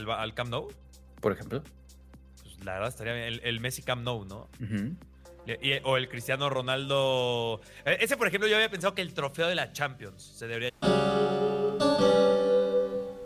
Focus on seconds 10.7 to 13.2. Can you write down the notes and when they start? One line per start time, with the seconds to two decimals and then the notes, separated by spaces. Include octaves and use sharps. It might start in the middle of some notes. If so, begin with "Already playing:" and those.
10.83 C#3 F#3 G3 G#4
11.80 C#4 D4 C#5
11.99 G3 C#4 B4